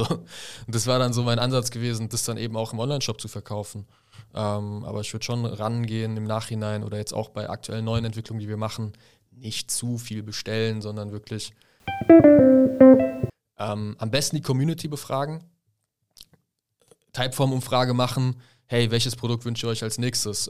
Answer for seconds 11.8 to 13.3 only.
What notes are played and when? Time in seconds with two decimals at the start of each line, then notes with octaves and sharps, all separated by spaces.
11.88 G5
12.10 E4
12.24 D4
12.39 C4
12.81 C4
13.00 E5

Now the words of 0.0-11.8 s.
Und das war dann so mein Ansatz gewesen, das dann eben auch im Online-Shop zu verkaufen. Ähm, aber ich würde schon rangehen im Nachhinein oder jetzt auch bei aktuellen neuen Entwicklungen, die wir machen, nicht zu viel bestellen, sondern wirklich